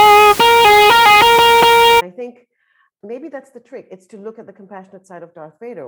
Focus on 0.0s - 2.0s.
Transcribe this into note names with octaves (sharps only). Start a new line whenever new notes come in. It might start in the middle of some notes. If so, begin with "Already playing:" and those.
Already playing: G#4
A#4
G#4
A#4
G#4
A#4
A#4
A#4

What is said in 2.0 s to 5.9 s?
I think maybe that's the trick. It's to look at the compassionate side of Darth Vader,